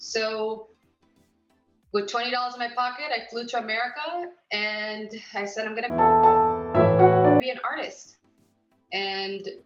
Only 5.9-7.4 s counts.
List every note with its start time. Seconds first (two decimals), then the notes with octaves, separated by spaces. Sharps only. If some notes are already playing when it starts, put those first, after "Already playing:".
Already playing: E2 E3 E4
5.98 A4 A5
6.23 A4 A5
6.74 A2 E3 E4 E5
6.99 F#4 F#5
7.24 D4 D5